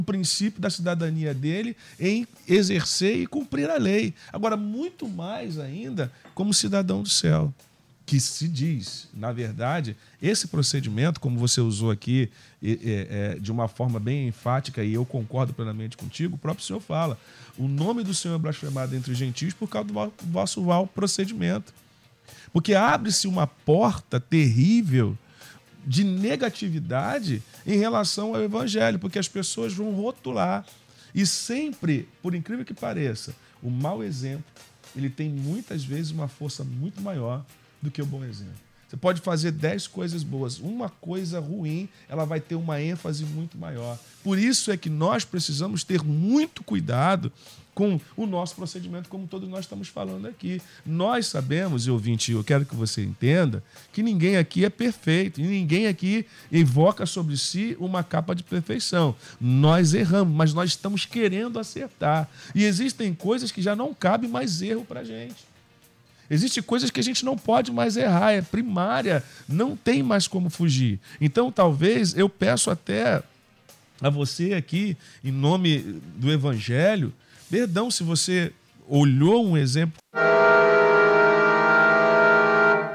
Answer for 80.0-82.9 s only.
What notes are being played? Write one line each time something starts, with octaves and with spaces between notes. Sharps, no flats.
D#3 E3 G#3 A3 G4 A#4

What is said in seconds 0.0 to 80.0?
princípio da cidadania dele em exercer e cumprir a lei. Agora, muito mais ainda como cidadão do céu que se diz, na verdade, esse procedimento, como você usou aqui é, é, de uma forma bem enfática, e eu concordo plenamente contigo, o próprio Senhor fala: o nome do Senhor é blasfemado entre os gentios por causa do vosso mal procedimento. Porque abre-se uma porta terrível de negatividade em relação ao evangelho, porque as pessoas vão rotular. E sempre, por incrível que pareça, o mau exemplo, ele tem muitas vezes uma força muito maior do que o bom exemplo. Você pode fazer dez coisas boas, uma coisa ruim, ela vai ter uma ênfase muito maior. Por isso é que nós precisamos ter muito cuidado com o nosso procedimento, como todos nós estamos falando aqui. Nós sabemos, e ouvinte, eu quero que você entenda, que ninguém aqui é perfeito, e ninguém aqui invoca sobre si uma capa de perfeição. Nós erramos, mas nós estamos querendo acertar. E existem coisas que já não cabe mais erro para gente. Existem coisas que a gente não pode mais errar, é primária, não tem mais como fugir. Então, talvez eu peço até a você aqui, em nome do Evangelho, perdão se você olhou um exemplo